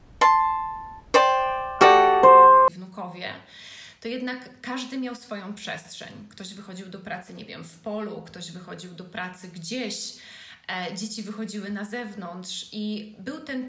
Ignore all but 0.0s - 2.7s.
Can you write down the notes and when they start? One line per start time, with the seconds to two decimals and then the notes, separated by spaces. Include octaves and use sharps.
0.21 A5 C6
1.14 C5 D5 G5
1.81 F#4 G4 A4 D5
2.23 C5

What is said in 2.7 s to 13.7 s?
wnukowie, to jednak każdy miał swoją przestrzeń. Ktoś wychodził do pracy, nie wiem, w polu, ktoś wychodził do pracy gdzieś, dzieci wychodziły na zewnątrz i był ten